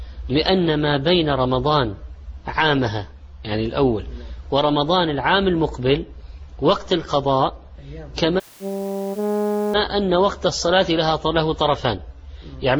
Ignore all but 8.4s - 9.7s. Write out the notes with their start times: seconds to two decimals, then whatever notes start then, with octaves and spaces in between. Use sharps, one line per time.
8.62 G3
9.16 G#3